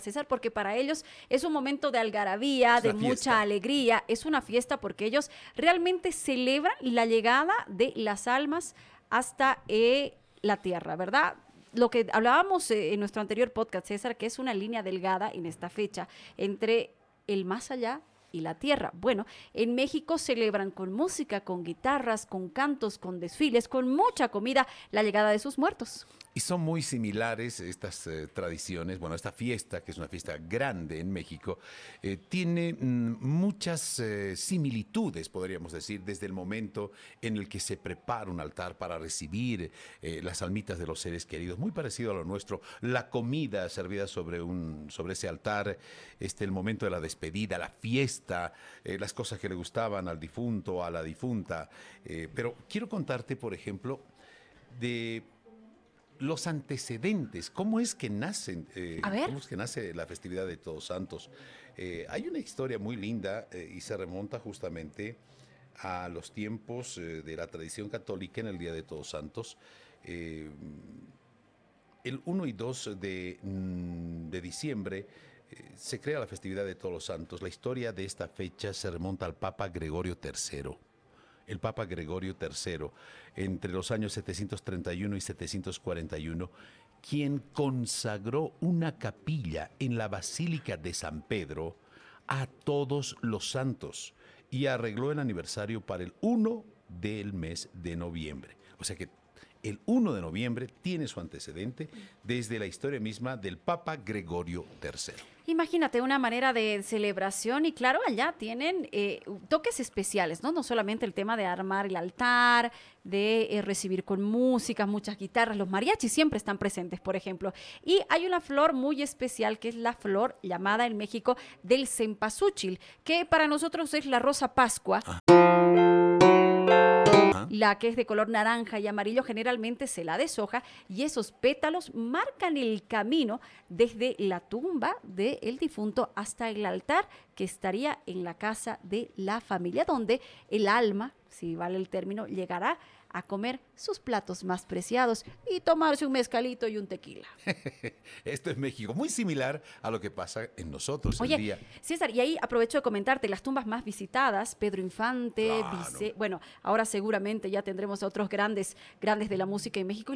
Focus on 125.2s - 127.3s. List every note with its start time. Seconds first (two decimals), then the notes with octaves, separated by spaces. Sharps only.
125.28 F3 E4
125.74 A4 C5 F5 A5
126.21 F#3 E4
126.67 A4 C5 F5 A5
127.06 G#3
127.13 G3 E4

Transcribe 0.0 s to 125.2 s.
César? Porque para ellos es un momento de algarabía, de mucha alegría, es una fiesta porque ellos realmente celebran la llegada de las almas hasta eh, la tierra, ¿verdad? lo que hablábamos eh, en nuestro anterior podcast, César, que es una línea delgada en esta fecha entre el más allá y la tierra. Bueno, en México celebran con música, con guitarras, con cantos, con desfiles, con mucha comida la llegada de sus muertos. Y son muy similares estas eh, tradiciones. Bueno, esta fiesta, que es una fiesta grande en México, eh, tiene mm, muchas eh, similitudes, podríamos decir, desde el momento en el que se prepara un altar para recibir las almitas de los seres queridos, muy parecido a lo nuestro. La comida servida sobre, un, sobre ese altar, este, el momento de la despedida, la fiesta, las cosas que le gustaban al difunto, a la difunta. pero quiero contarte, por ejemplo, de los antecedentes, cómo es que nacen, eh, cómo es que nace la festividad de Todos Santos. Eh, hay una historia muy linda eh, y se remonta justamente a los tiempos de la tradición católica en el Día de Todos Santos. el 1 y 2 de, mm, de diciembre se crea la festividad de Todos los Santos. La historia de esta fecha se remonta al Papa Gregorio III el Papa Gregorio III, entre los años 731 y 741, quien consagró una capilla en la Basílica de San Pedro a todos los santos y arregló el aniversario para el 1 del mes de noviembre. O sea que el 1 de noviembre tiene su antecedente desde la historia misma del Papa Gregorio III. Imagínate una manera de celebración y claro, allá tienen eh, toques especiales, ¿no? No solamente el tema de armar el altar, de eh, recibir con música, muchas guitarras, los mariachis siempre están presentes, por ejemplo. Y hay una flor muy especial que es la flor llamada en México del cempasúchil, que para nosotros es la rosa pascua,